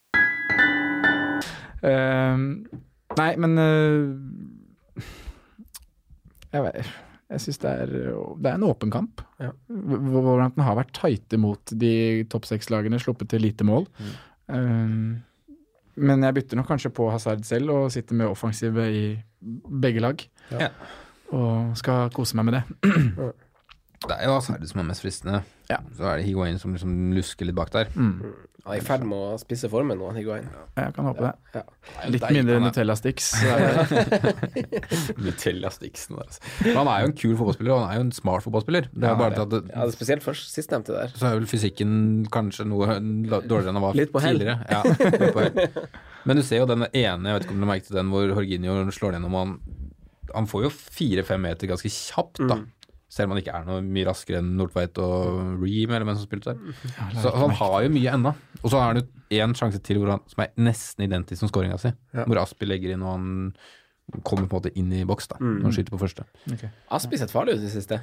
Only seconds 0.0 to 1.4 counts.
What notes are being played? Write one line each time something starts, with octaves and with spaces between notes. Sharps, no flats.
G#6 B6
B6
F#6 A6
F#6 A6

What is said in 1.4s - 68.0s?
Uh, nei, men uh, Jeg vet jeg syns det, det er en åpen kamp. Ja. Wolverhampton har vært tighte mot de topp seks-lagene, sluppet til lite mål. Um, men jeg bytter nok kanskje på Hazard selv og sitter med offensive i begge lag. Ja. Og skal kose meg med det. Det er jo Asarde som er mest fristende. Ja. Så er det Higuain som liksom lusker litt bak der. Han er i ferd med å spisse formen nå, Higuain. Jeg kan håpe det. Ja. Litt Dei, mindre Nutella Sticks. så det- Nutella Stixen der, altså. Men han er jo en kul fotballspiller, og han er jo en smart fotballspiller. Det er Ja, bare det- at det, Ja, det er spesielt først sistnevnte der. så er vel fysikken kanskje noe dårligere enn han var Litt på tidligere. Ja, litt på hell. Men du ser jo den ene, jeg vet ikke om du merket den, hvor Horginio slår gjennom, han, han får jo fire-fem meter ganske kjapt, da. Selv om han ikke er noe mye raskere enn Nordtveit og Ream, eller hvem som spilte der. Så han har jo mye ennå. Og så har han én sjanse til hvor han, som er nesten identisk som skåringa si, hvor Aspi legger inn, og han kommer på en måte inn i boks, da, når han skyter på første. Aspi sett farlig ut i det siste.